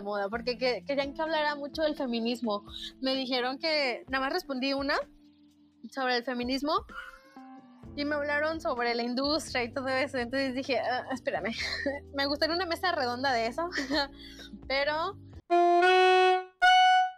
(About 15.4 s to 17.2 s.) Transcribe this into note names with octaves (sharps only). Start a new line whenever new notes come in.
F4
F#4
F#5